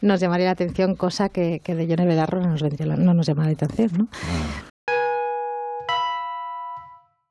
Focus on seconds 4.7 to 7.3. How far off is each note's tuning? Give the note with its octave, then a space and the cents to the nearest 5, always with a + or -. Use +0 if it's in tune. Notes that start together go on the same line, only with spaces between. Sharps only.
B4 -35 G#5 +0
F5 -5 B5 +0 E6 +0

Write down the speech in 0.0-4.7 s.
nos llamaría la atención, cosa que, que de Yone Belarro no nos, vendría la- no nos llama la atención, ¿no?